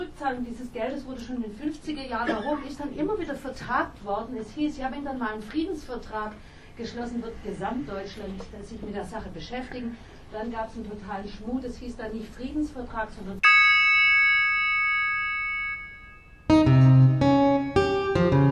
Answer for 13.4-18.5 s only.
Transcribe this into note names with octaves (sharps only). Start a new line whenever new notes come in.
D#6 G#6 C#7 E7
D#4
C3
C#4
G4
F3
C#3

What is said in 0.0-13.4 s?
Rückzahlung dieses Geldes wurde schon in den 50er Jahren erhoben, ist dann immer wieder vertagt worden. Es hieß, ja, wenn dann mal ein Friedensvertrag geschlossen wird, Gesamtdeutschland sich mit der Sache beschäftigen. Dann gab es einen totalen Schmut. Es hieß dann nicht Friedensvertrag, sondern